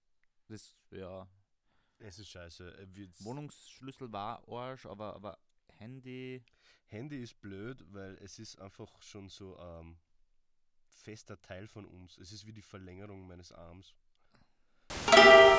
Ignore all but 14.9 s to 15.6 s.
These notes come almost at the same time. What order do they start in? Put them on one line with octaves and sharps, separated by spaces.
A#4 E5 G4